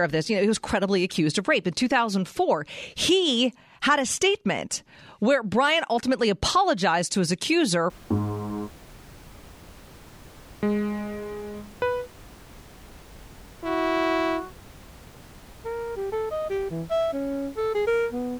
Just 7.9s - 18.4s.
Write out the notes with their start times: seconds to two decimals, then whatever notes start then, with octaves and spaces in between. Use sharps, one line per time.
8.10 G#2
10.63 G#3
11.82 B4
13.63 E4 F#4
15.65 A#4
15.96 G4
16.12 A4
16.31 D#5
16.49 G4
16.70 E3
16.90 E5
17.13 C#4
17.57 A4
17.75 G#4
17.87 A#4
18.12 B3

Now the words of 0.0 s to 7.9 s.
of this, you know, he was credibly accused of rape in 2004. He had a statement where Bryant ultimately apologized to his accuser